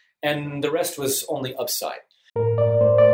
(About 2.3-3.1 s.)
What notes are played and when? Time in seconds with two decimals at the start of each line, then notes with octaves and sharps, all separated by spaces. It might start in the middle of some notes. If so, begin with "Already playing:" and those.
2.36 A2 A#4
2.58 D5
2.81 A3 C5
2.98 D5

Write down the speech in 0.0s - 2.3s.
And the rest was only upside.